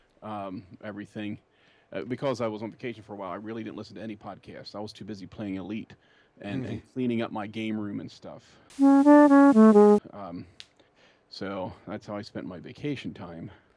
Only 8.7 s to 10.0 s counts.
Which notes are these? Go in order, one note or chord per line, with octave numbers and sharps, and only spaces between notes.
C#4
D4
C#4
A3
G#3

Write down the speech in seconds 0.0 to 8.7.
um, everything uh, because I was on vacation for a while. I really didn't listen to any podcasts. I was too busy playing Elite and, and cleaning up my game room and stuff.